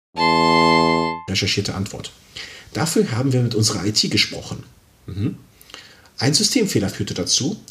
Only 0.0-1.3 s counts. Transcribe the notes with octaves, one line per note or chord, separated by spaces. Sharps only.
E2 A5 C6